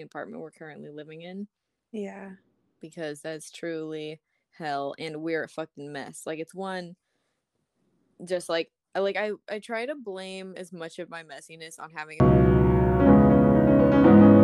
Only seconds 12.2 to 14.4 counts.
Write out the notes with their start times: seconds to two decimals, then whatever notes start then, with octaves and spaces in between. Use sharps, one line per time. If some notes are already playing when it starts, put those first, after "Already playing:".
Already playing: C#2 B2 F#3 D#4
13.00 C#4
13.05 E2 C#3 G#3 B3
13.30 C#4
13.55 D#4
13.67 C#4
13.79 B3
13.92 C#4
14.04 G#2 E3 G#3 B3
14.20 C#4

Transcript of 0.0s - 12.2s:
the apartment we're currently living in. Yeah. Because that's truly hell and we're a fucking mess. Like it's one just like like I I try to blame as much of my messiness on having